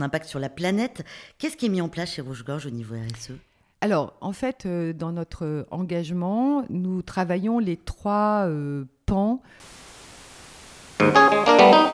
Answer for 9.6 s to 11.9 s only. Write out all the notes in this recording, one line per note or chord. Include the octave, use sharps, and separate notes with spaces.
D#2 G#2
C#4 G#4 C#5
G#3
A#3 D4 A#4
G3 A3 B3
D#4